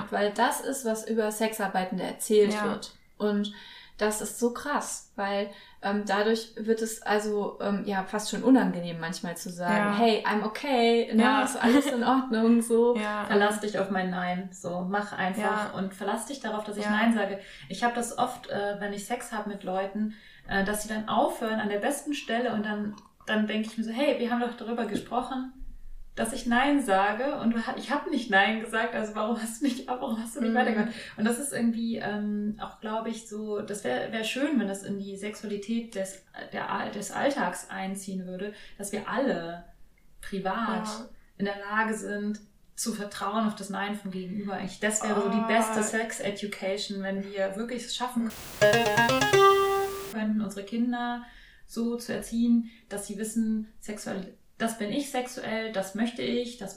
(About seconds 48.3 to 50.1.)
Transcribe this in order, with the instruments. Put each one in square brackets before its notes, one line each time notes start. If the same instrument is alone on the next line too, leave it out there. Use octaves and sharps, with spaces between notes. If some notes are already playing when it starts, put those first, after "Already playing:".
[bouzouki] G#3
A#3
G#3
A#3
C4
G#4
G4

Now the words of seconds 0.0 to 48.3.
macht, weil das ist, was über Sexarbeitende erzählt ja. wird. Und das ist so krass, weil ähm, dadurch wird es also ähm, ja fast schon unangenehm manchmal zu sagen, ja. hey, I'm okay, ne, ja. ist alles in Ordnung, so. Ja. Verlass dich auf mein Nein, so mach einfach ja. und verlass dich darauf, dass ich Nein sage. Ich habe das oft, äh, wenn ich Sex habe mit Leuten, äh, dass sie dann aufhören an der besten Stelle und dann dann denke ich mir so, hey, wir haben doch darüber gesprochen, dass ich Nein sage und ich habe nicht Nein gesagt, also warum hast du nicht, warum hast du nicht mhm. weitergemacht? Und das ist irgendwie ähm, auch, glaube ich, so, das wäre wär schön, wenn das in die Sexualität des, der, des Alltags einziehen würde, dass wir alle privat ja. in der Lage sind, zu vertrauen auf das Nein vom Gegenüber. Eigentlich, das wäre oh. so die ah. beste Sex Education, wenn wir wirklich es schaffen mhm.